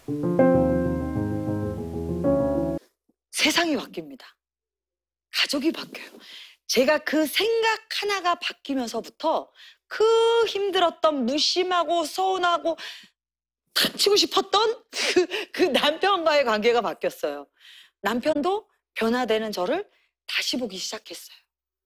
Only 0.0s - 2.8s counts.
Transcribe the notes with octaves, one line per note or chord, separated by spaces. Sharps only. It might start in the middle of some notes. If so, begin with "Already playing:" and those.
D3
F3
F3 C4 C5
D#2
F3
D#2
D#3
G#2
D#3
G#2
E2
E2
E2
F3
D2 C#4 C#5
D2
E3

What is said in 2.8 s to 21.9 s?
세상이 바뀝니다. 가족이 바뀌어요. 제가 그 생각 하나가 바뀌면서부터 그 힘들었던 무심하고 서운하고 다치고 싶었던 그, 그 남편과의 관계가 바뀌었어요. 남편도 변화되는 저를 다시 보기 시작했어요.